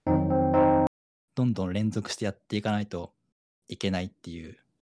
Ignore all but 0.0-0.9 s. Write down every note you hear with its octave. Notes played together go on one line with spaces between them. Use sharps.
F2 D#3 F#3 C4 D#4
C4
C4 D#4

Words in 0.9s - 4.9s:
どんどん連続してやっていかないといけないっていう。